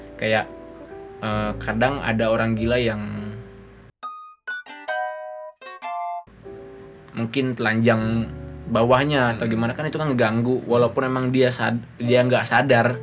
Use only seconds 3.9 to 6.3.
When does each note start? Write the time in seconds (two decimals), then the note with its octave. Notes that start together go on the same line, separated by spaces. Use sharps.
4.03 D#6
4.47 D6 F#6
4.66 D4 G4 A#5
4.88 D#5 F#5 B5 G6
5.61 F#4 C5
5.82 F5 A5 C6 D6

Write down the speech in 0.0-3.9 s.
Kayak eh, kadang ada orang gila yang